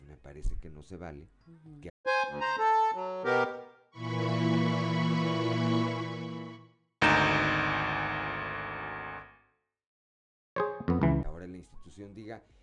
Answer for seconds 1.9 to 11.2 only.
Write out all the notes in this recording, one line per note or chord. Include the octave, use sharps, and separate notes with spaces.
C5 G#5
D2
C5 A#5
A4
F#3
B2 B3 G4 A#4
A#2 E3 B5 C#6
G#1 D2 D#4 A#5 G6 E7
G#4 C5 C#5
F2 B3
C#2 E3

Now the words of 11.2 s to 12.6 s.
ahora la institución diga,